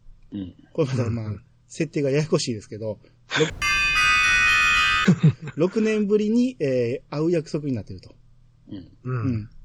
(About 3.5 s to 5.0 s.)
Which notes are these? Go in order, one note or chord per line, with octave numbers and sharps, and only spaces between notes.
D6 G6 A6 C7 D#7 F#7
D#6 F#6 G6 B6 C#7 D#7
E6 F#6 A#6 D#7
F6 A6 A#6 D#7 E7 G7
D#7
D#6 F6 G6 A6 B6 F#7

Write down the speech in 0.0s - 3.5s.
うん。これまたまあ、 設定がややこしいですけど、